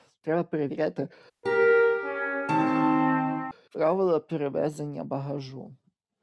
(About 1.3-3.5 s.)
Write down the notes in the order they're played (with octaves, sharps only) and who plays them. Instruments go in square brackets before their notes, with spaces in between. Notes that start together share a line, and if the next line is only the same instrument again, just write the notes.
[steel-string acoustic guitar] G4 [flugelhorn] A#4
[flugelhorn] C#4
[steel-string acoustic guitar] D#3 A5 [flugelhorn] C4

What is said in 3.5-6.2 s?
правила перевезення багажу.